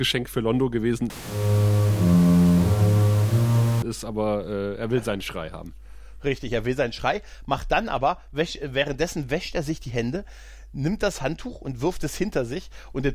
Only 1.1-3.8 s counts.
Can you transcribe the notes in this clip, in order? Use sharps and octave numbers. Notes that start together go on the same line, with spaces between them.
G#2
F2
G#2
A#2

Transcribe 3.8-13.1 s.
ist, aber äh, er will seinen Schrei haben. Richtig, er will seinen Schrei, macht dann aber, wäsch, währenddessen wäscht er sich die Hände, nimmt das Handtuch und wirft es hinter sich und der